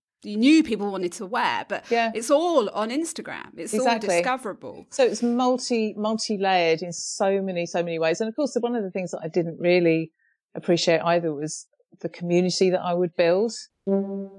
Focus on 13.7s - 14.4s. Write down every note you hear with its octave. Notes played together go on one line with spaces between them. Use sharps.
G3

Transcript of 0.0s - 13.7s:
you knew people wanted to wear, but yeah. it's all on Instagram. It's exactly. all discoverable. So it's multi, multi-layered in so many, so many ways. And of course, one of the things that I didn't really appreciate either was the community that I would build